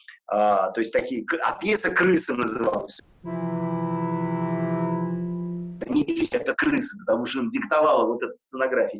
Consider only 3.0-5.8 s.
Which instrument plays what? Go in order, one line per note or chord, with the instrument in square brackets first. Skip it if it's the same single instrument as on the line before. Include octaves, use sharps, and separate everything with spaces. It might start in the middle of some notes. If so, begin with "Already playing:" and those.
[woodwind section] C3 E3 E4 [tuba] F3